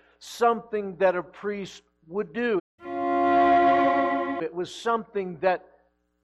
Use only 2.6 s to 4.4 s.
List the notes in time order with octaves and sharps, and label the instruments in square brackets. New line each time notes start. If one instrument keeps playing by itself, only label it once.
[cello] C#4 F4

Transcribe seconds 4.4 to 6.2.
It was something that